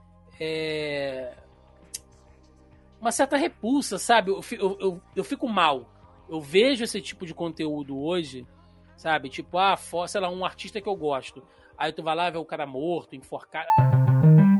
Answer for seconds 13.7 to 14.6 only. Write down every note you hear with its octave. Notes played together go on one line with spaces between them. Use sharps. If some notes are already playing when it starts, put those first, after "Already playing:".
Already playing: A5
C3
C3
C3
D#3
G3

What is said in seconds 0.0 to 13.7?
É, uma certa repulsa, sabe? Eu, eu, eu, eu fico mal. Eu vejo esse tipo de conteúdo hoje, sabe? Tipo, ah, fo- sei lá, um artista que eu gosto. Aí tu vai lá ver o cara morto, enforcado.